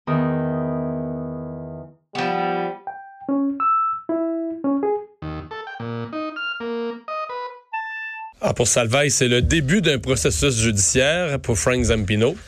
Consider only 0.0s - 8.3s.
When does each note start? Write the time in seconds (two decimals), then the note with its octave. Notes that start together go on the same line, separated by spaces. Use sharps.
0.07 E2 D#3
2.15 F3 G3 B3
2.87 G5
3.29 C#4
3.60 E6
4.09 E4
4.64 C#4
4.83 G#4
5.22 D#2
5.51 A4
5.67 G5
5.80 A#2
6.13 D#4
6.36 F6
6.60 A#3
7.08 D#5
7.29 B4
7.73 A5